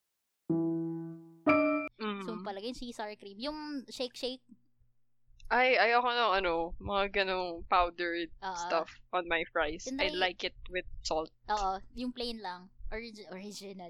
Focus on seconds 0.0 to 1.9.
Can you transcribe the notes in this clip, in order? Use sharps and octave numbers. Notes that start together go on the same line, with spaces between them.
E3
D4 D#5 D6 E6 D7